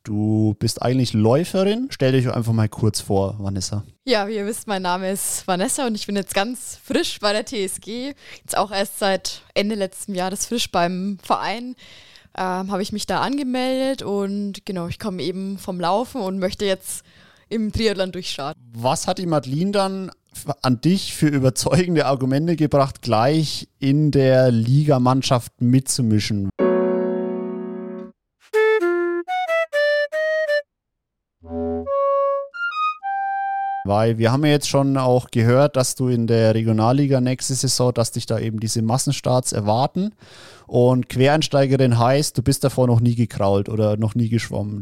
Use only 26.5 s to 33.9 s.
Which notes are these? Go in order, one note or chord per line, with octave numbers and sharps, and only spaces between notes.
F#3 A3 B3 F#4 C#5
A4
F4
F#5
E5
D5
D#5
D5
E2
C#5
F6
D#6
G5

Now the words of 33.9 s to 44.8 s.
Weil wir haben ja jetzt schon auch gehört, dass du in der Regionalliga nächste Saison, dass dich da eben diese Massenstarts erwarten. Und Quereinsteigerin heißt, du bist davor noch nie gekrault oder noch nie geschwommen.